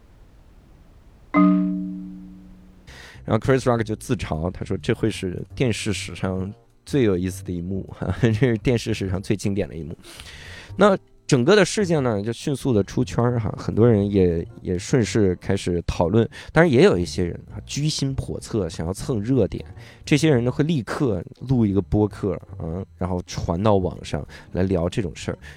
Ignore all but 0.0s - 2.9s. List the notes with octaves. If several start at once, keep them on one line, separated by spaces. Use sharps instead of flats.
F#3 D4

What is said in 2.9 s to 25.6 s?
然后 Chris Rock 就自嘲，他说这会是电视史上 最有意思的一幕，哈， 这是电视史上最经典的一幕，那。整个的事件呢，就迅速的出圈儿哈，很多人也也顺势开始讨论，当然也有一些人啊居心叵测，想要蹭热点，这些人呢会立刻录一个播客啊，然后传到网上来聊这种事儿，